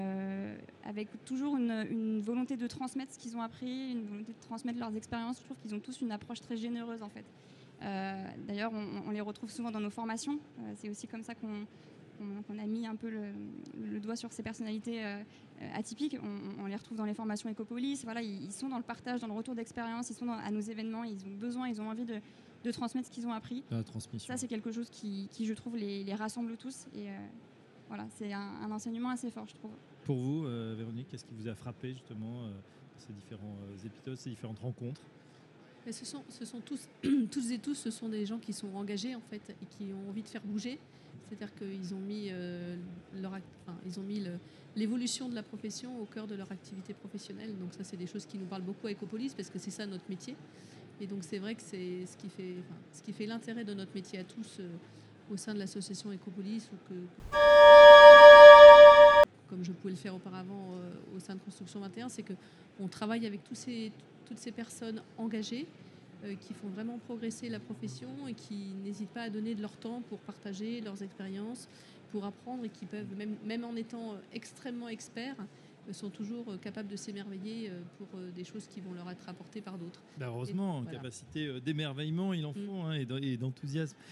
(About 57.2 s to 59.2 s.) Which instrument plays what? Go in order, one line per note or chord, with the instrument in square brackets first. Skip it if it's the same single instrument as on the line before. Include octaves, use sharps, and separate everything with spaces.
[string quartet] D5 A#5 G#6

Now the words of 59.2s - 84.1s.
comme je pouvais le faire auparavant euh, au sein de Construction 21, c'est que on travaille avec toutes ces personnes engagées qui font vraiment progresser la profession et qui n'hésitent pas à donner de leur temps pour partager leurs expériences, pour apprendre et qui peuvent, même, en étant extrêmement experts, sont toujours euh, capables de s'émerveiller euh, pour euh, des choses qui vont leur être apportées par d'autres. Bah, heureusement, en capacité d'émerveillement, il en mm. faut, hein, et d'enthousiasme.